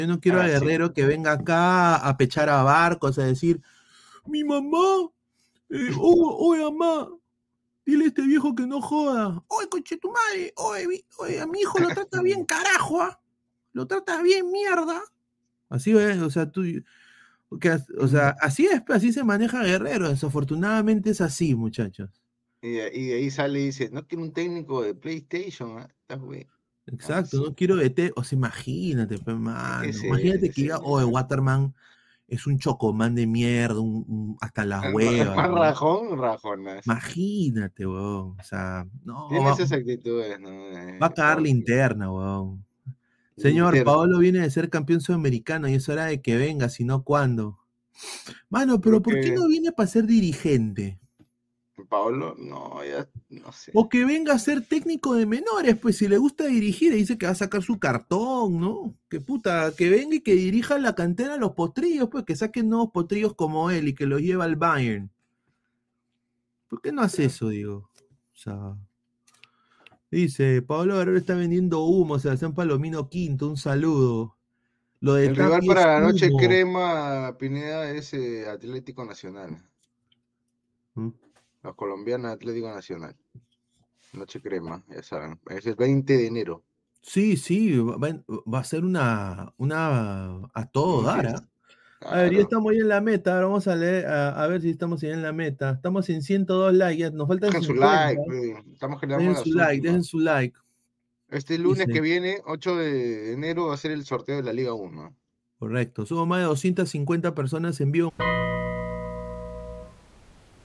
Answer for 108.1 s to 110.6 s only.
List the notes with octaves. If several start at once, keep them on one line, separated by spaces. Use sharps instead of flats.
A#1 B4 D#5 B5 C6